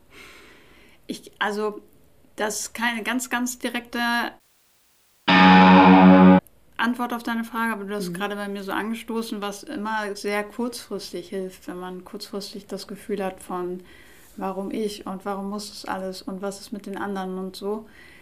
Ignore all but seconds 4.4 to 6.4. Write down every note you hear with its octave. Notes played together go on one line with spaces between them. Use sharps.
F#2